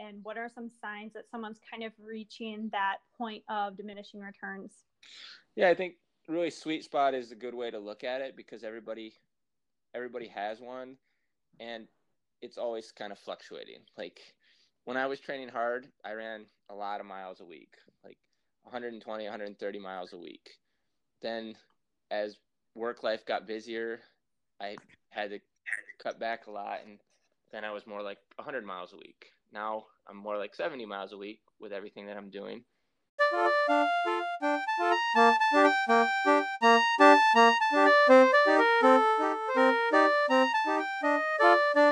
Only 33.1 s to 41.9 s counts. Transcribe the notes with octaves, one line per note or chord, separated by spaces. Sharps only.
D5
F4 A4
D5
D4 F5
F4 A4
D4 G5
A5
F4 A4
A#5
A#3 A5
A5
D4 G4
G5
A#3 G5
D4 G4
A#3 A#5
D4 G4 A5
A#3 A#5
A5
D4 G4
D5
C4 C5
D5
D#4 G4
A#4
C4 A4
D#4 G4
C5
C4 A#4
D#4 G4 D5
C4 A#5
A5
D#4 G4
G5
D4 D#5
F4 A4 D5
D4 D5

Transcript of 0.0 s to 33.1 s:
And what are some signs that someone's kind of reaching that point of diminishing returns? Yeah, I think really sweet spot is a good way to look at it because everybody everybody has one and it's always kind of fluctuating. Like when I was training hard, I ran a lot of miles a week, like 120, 130 miles a week. Then as work life got busier, I had to cut back a lot and then I was more like 100 miles a week. Now I'm more like 70 miles a week with everything that I'm doing